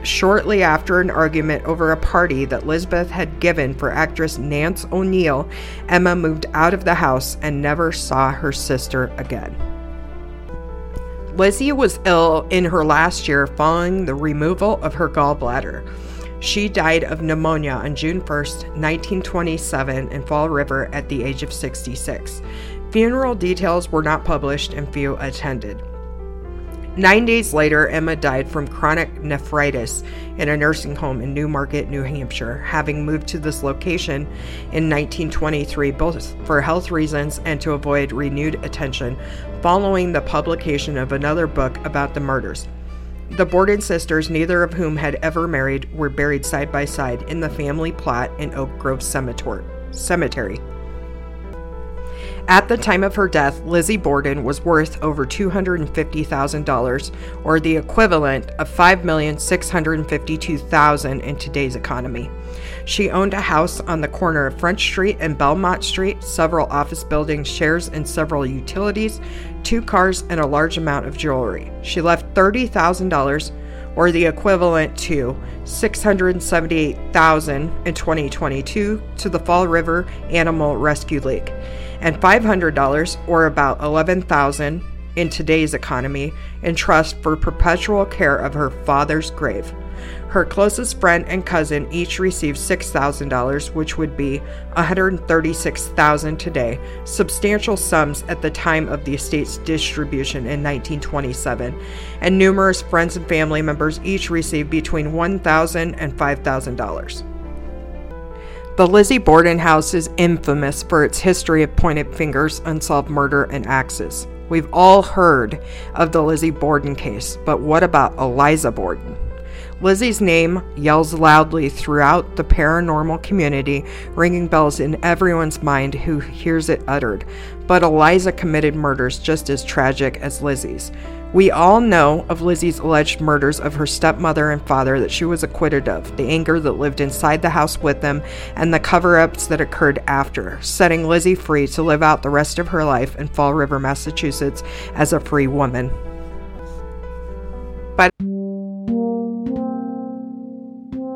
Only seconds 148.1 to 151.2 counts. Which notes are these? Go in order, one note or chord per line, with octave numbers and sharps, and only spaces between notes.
G3
A#3
C4
A#3
C4